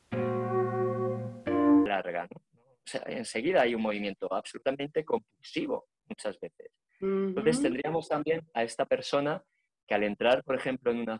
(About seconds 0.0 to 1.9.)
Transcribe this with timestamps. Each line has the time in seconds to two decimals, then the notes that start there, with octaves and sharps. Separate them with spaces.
0.12 A#2 G3 G#3 F#4 C5
1.47 F#2 D4 E4 F4 A#4 D5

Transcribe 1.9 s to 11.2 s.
larga. O sea, enseguida hay un movimiento absolutamente compulsivo muchas veces. Entonces tendríamos también a esta persona que al entrar, por ejemplo, en una